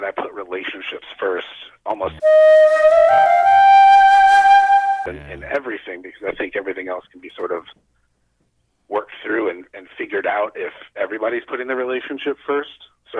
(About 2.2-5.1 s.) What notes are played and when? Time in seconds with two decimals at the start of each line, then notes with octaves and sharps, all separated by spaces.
2.23 D#5
2.91 E5
3.09 G5
3.26 F5
3.44 G5